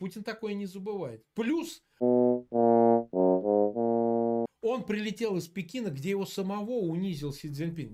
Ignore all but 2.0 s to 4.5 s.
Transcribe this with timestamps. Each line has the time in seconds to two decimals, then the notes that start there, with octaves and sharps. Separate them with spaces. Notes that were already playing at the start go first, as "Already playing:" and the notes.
Already playing: B2
2.54 A#2
3.14 F#2
3.44 G#2
3.75 A#2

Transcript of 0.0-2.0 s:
Путин такое не забывает. Плюс